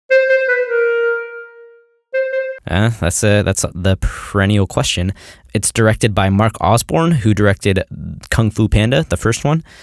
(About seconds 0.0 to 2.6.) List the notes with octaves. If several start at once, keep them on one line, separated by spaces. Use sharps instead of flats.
C5
C5
B4
A#4
C5
C5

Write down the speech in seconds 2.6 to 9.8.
Uh, that's a, that's a, the perennial question. It's directed by Mark Osborne, who directed Kung Fu Panda, the first one.